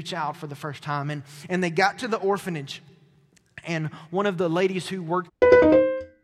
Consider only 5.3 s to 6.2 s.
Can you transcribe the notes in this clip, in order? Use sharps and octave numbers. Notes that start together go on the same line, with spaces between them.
B4
B4
D#4
C5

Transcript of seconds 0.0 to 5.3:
child for the first time. And, and they got to the orphanage, and one of the ladies who worked